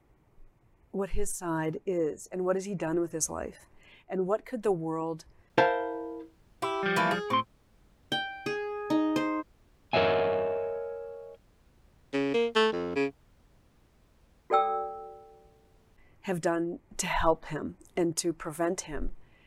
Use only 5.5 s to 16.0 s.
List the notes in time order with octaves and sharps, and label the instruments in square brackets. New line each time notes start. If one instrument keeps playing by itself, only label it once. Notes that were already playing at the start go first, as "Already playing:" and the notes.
[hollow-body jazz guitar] E4 A#4 C5 F5 A5
[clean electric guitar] E4 [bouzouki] G4
[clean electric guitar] F3 G3
[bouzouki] E3 A3 A#3
G#4
[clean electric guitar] A2 C6 [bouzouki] C4
[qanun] G5
G#4
D#4
C5
[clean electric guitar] A#4 C#5 D#5 E5 G#5
[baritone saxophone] C#3
A#3
A3
F2
C#3
[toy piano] F#4 A4 D5 G5 E6